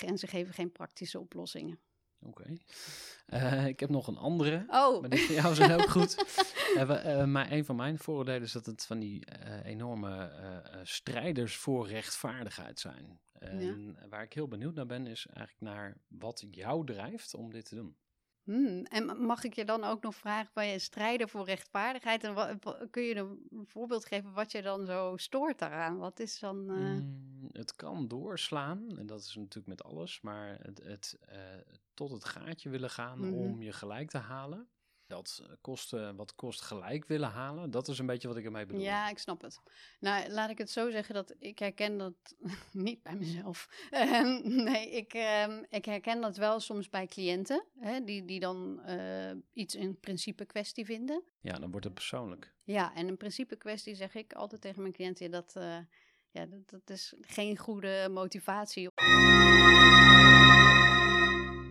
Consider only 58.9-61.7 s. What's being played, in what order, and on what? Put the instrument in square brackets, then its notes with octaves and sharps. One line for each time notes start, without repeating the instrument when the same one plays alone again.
[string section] C2 F4 D#6 A#6 B6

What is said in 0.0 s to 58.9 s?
en ze geven geen praktische oplossingen. Oké. Okay. ik heb nog een andere. Oh. Maar die van jou zijn ook goed. maar een van mijn vooroordelen is dat het van die enorme strijders voor rechtvaardigheid zijn. En waar ik heel benieuwd naar ben, is eigenlijk naar wat jou drijft om dit te doen. Hmm, en mag ik je dan ook nog vragen waar je strijden voor rechtvaardigheid? En wat, kun je een voorbeeld geven wat je dan zo stoort daaraan? Wat is dan. Uh... Mm, het kan doorslaan, en dat is natuurlijk met alles, maar het, het uh, tot het gaatje willen gaan mm -hmm. om je gelijk te halen dat kosten wat kost gelijk willen halen. Dat is een beetje wat ik ermee bedoel. Ja, ik snap het. Nou, laat ik het zo zeggen dat ik herken dat niet bij mezelf. Uh, nee, ik, uh, ik herken dat wel soms bij cliënten, hè, die, die dan uh, iets in principe kwestie vinden. Ja, dan wordt het persoonlijk. Ja, en een principe kwestie zeg ik altijd tegen mijn cliënten dat... Eh, ja, dat, dat, is geen goede motivatie